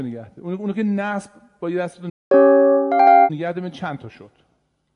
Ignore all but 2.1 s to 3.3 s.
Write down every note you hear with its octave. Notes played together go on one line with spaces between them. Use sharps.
C#4 G4 C#5
F5
G5
F5